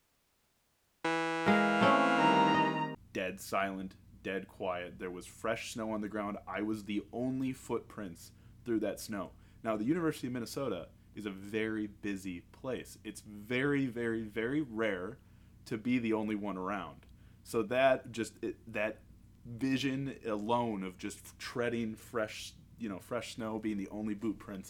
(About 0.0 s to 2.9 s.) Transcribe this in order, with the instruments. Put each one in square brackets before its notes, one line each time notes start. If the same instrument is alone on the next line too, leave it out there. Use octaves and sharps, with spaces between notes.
[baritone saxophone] E3
[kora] G#3 A#4 [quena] F5
[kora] A3 C4 C#4
[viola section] D#3 G3 A#5
[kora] D#5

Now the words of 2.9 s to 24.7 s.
dead silent, dead quiet. There was fresh snow on the ground. I was the only footprints through that snow. Now, the University of Minnesota is a very busy place. It's very, very, very rare to be the only one around. So that just it, that vision alone of just treading fresh, you know, fresh snow, being the only boot prints